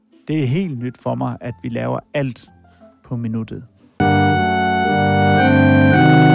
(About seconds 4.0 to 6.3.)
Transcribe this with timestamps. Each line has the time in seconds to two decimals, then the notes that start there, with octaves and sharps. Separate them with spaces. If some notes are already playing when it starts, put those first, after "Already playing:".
Already playing: G2 D3 G3 A#3 F#5
4.30 F#2 F#3 A3
4.83 G2 D3 G3 A#3
5.37 G2 D3 A3 C4 G5
5.91 C3 D#3 F#3 F#5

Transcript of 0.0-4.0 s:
Det er helt nyt for mig, at vi laver alt på minuttet.